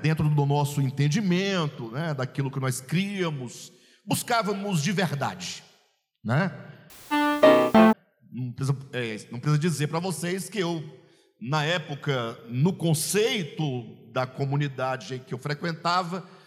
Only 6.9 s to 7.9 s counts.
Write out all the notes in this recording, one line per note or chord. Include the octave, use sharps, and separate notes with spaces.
D4
B2 D#3 C#4 G4 A4 D#5
A2 F3 A3 G4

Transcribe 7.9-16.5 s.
Não precisa, é, não precisa dizer para vocês que eu, na época, no conceito da comunidade que eu frequentava,